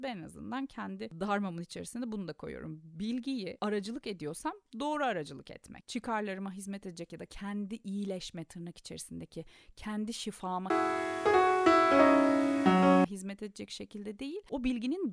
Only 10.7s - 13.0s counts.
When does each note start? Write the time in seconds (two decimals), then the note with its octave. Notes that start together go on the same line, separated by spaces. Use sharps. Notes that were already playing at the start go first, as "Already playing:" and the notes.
Already playing: E4 F#4 G#4
11.26 G#4
11.33 F#4
11.66 E4
11.91 C#4
11.99 D#4
12.66 F#3
12.82 C#4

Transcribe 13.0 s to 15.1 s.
hizmet edecek şekilde değil, o bilginin